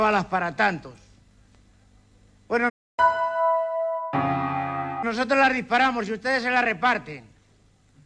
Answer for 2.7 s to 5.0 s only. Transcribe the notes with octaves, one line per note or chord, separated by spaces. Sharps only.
E5 B5 F#6
F2 C#3 G5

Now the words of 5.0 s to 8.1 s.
nosotros las disparamos y ustedes se las reparten.